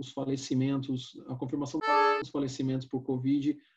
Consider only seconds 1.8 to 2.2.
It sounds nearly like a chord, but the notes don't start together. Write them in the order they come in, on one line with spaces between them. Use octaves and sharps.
A4 D4 G#4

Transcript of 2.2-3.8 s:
dos falecimentos por Covid